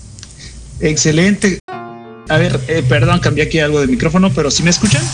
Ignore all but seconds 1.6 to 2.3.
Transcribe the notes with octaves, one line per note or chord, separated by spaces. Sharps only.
F#4
A#2 F4
A#2
A3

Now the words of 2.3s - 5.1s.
A ver, eh, perdón, cambié aquí algo de micrófono, pero ¿sí me escuchan?